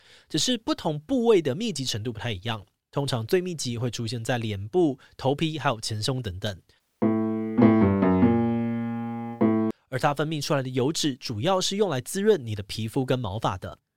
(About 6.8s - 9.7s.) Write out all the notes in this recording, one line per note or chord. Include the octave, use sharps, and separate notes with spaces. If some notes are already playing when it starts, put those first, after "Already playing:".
A2
A#2
A2
G2
F#2
A#2
A2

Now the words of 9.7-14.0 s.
而它分泌出来的油脂主要是用来滋润你的皮肤跟毛发的。